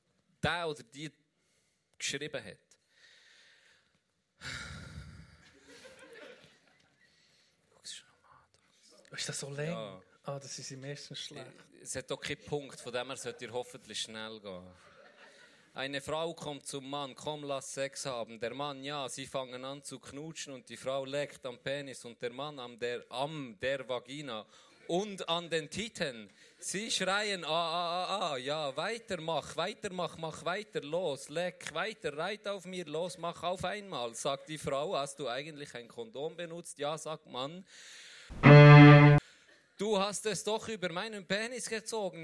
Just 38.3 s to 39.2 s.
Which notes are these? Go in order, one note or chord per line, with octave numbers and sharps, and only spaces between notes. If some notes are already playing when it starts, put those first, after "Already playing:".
D3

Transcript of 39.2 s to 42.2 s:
Du hast es doch über meinen Penis gezogen.